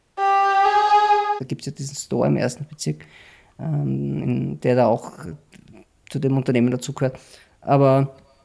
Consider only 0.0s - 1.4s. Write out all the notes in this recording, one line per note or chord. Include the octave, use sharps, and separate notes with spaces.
G4
G#4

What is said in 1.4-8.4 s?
Da gibt es ja diesen Store im ersten Bezirk, ähm, der da auch zu dem Unternehmen dazugehört. Aber